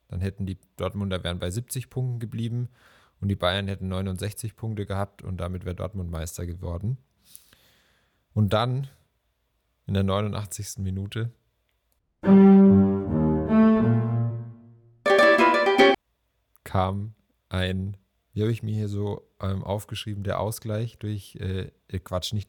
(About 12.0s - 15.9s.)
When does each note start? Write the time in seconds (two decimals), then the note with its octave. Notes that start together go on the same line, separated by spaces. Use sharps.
12.25 G3
12.66 G2
13.10 D#2
13.48 A3
13.82 A#2
15.06 G4 C#5 D5
15.18 E4 C#5 D5
15.38 E4 F4 B4 D#5
15.54 D5
15.66 G4
15.78 C#4 F4 G4 C#5